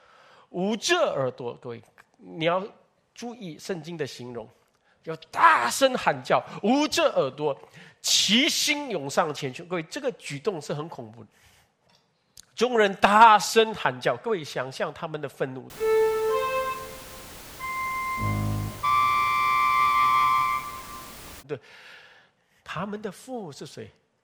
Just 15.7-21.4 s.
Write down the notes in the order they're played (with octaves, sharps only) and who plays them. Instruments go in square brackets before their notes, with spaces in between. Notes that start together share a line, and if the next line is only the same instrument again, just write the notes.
[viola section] A4
C5
[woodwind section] C6
[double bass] G#1
[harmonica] C6 D6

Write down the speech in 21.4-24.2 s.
对，他们的父是谁？